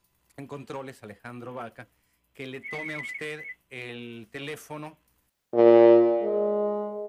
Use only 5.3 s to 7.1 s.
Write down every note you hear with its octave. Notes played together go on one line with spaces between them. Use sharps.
A#2
G#3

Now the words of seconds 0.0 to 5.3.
en controles, Alejandro Vaca, que le tome a usted el teléfono